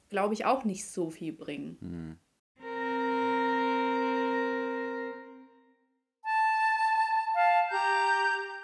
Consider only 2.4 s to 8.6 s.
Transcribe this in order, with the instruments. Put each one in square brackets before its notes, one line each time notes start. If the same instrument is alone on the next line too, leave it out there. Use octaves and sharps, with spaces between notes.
[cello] C4 A#4
[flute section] A5
F5 A5
G4 A#5 G6